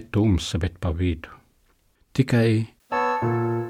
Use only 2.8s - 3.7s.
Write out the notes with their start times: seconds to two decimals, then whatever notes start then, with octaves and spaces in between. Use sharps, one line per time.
2.92 B3 C#5 A5 E6
3.22 A#2 A4